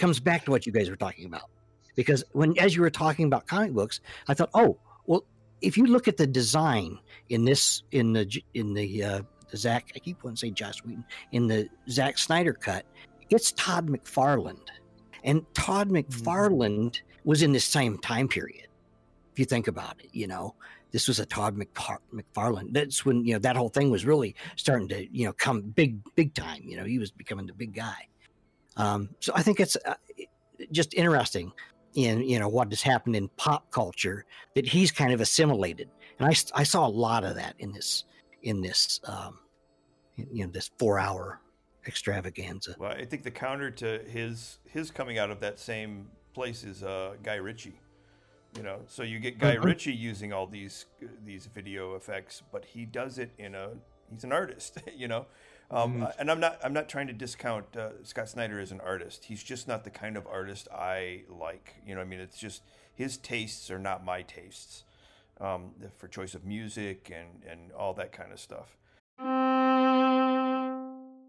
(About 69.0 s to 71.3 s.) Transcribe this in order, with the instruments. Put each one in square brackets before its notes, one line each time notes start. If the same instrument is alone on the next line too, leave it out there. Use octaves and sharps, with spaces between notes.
[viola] C4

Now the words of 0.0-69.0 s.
comes back to what you guys were talking about because when as you were talking about comic books, I thought, oh, well, if you look at the design in this in the in the uh, Zack, I keep wanting to say Joss Whedon in the Zack Snyder cut, it's Todd McFarlane, and Todd McFarlane was in this same time period. If you think about it, you know, this was a Todd McFar- McFarlane. That's when you know that whole thing was really starting to you know come big big time. You know, he was becoming the big guy. Um, so I think it's uh, just interesting in you know what has happened in pop culture that he's kind of assimilated, and I saw a lot of that in this in this um, you know this four hour extravaganza. Well, I think the counter to his his coming out of that same place is uh, Guy Ritchie. You know, so you get Guy Mhm. Ritchie using all these these video effects, but he does it in a he's an artist. You know, um, and I'm not I'm not trying to discount uh, Scott Snyder as an artist. He's just not the kind of artist I like. You know, what I mean, it's just his tastes are not my tastes um, for choice of music and and all that kind of stuff.